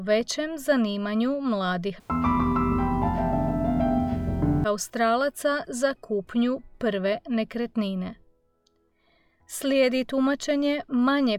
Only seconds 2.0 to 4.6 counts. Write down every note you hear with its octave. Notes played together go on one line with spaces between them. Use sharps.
E2 C6 E6
F1 B5 D6
G3 B5 D6
G3 C6 E6
F1
G5 B5
C3
F1 F5 A5
E2 E5 G5
D3 E5
D3 E5
E2 F5
E2 E5 G5
F1
F1
F1
D3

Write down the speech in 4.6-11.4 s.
Australaca za kupnju prve nekretnine. Slijedi tumačenje manje